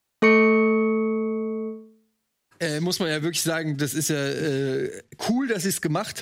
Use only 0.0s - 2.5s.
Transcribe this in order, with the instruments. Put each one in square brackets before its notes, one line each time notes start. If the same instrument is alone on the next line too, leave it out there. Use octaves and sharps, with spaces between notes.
[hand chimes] A3 A4 C#6 C#7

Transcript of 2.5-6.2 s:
Äh, muss man ja wirklich sagen, das ist ja äh, cool, dass sie es gemacht